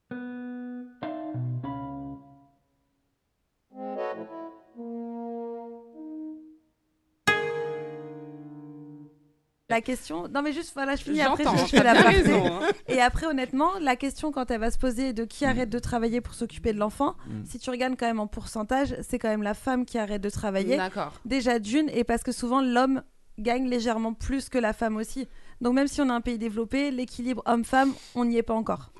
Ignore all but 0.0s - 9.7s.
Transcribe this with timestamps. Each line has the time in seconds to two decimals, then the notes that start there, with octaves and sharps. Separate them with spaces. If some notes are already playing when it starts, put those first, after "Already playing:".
0.11 B3
1.03 D#4 D5 E5 F5 A5 C6
1.34 B2
1.63 C#2 C#4 F5 B5
3.73 G#3 C4
3.95 F#4 A4 B4 C#5 D#5
4.13 A#2 F3 A3 E4
4.27 E4
4.77 A#3
5.95 D#4
7.27 D3 D#3 A#3 G#4